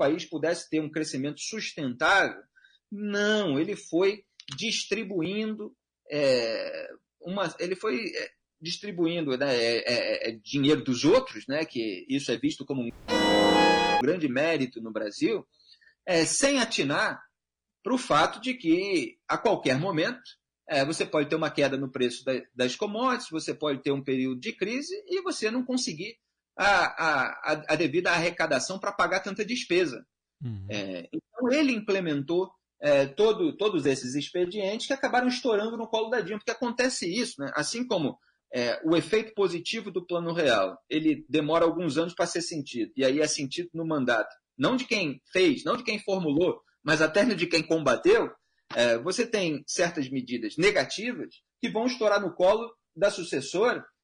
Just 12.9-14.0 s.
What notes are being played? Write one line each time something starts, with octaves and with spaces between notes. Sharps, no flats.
F#2 F3 G#3 A#3 C4 D#4 B4
G#5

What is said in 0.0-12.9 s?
país pudesse ter um crescimento sustentável, não, ele foi distribuindo é, uma, ele foi é, distribuindo né, é, é, é, dinheiro dos outros, né, que isso é visto como um